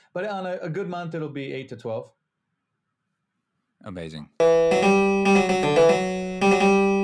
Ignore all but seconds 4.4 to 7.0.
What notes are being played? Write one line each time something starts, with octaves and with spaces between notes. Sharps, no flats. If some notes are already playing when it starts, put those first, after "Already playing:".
Already playing: E3
F#3
G3
G3
F#3
F#3
D3
E3
F#3
G3
F#3
G3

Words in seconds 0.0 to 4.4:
But on a, a good month, it'll be eight to 12. Amazing.